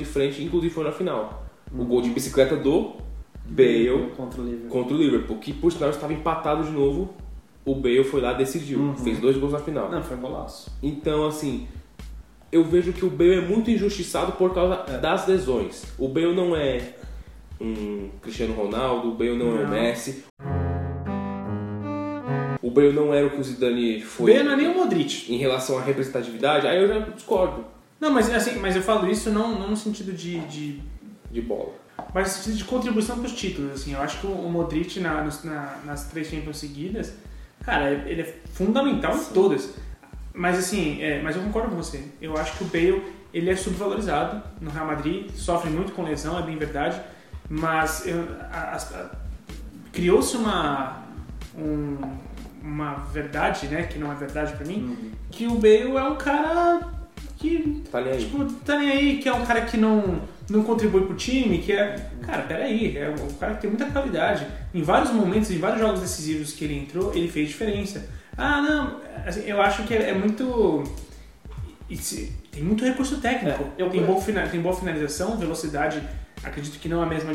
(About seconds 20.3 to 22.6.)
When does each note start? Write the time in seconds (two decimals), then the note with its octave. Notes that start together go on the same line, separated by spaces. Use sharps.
20.40 F2 C#3
21.05 G3 B3
21.44 G#2
21.82 D4
22.25 C#3 B3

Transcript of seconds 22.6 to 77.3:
o Bale não era o que o Zidane O foi Bale não é nem o Modric. em relação à representatividade. Aí eu já discordo Não, mas assim, mas eu falo isso não, não no sentido de, de de bola. mas no sentido de contribuição para os títulos. Assim, eu acho que o Modric na- nas três Champions seguidas, cara, ele é fundamental em todas. Mas assim, é, mas eu concordo com você. Eu acho que o Bale ele é subvalorizado no Real Madrid, sofre muito com lesão, é bem verdade. Mas criou-se uma um- uma verdade, né, que não é verdade pra mim, que o Bale é um cara que Tá nem aí. tipo, tá nem aí, que é um cara que não, não contribui pro time, que é. Cara, peraí, é um cara que tem muita qualidade. Em vários momentos, em vários jogos decisivos que ele entrou, ele fez diferença. Ah, não, assim, eu acho que é, é muito. Tem muito recurso técnico. É, eu- tem, boa, fina- tem boa finalização, velocidade, acredito que não a mesma